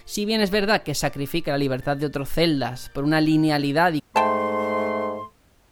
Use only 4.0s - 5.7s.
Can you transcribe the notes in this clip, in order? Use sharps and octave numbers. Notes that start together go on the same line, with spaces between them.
G#2 A3 G5 A5 C6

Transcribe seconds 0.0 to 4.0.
Si bien es verdad que sacrifica la libertad de otros celdas por una linealidad y